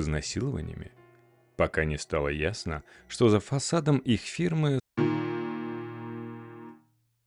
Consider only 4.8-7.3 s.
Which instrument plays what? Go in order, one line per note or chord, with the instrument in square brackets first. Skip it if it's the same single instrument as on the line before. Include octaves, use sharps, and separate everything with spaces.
[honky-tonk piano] A#2 D#3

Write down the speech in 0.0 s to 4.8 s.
изнасилованиями. Пока не стало ясно, что за фасадом их фирмы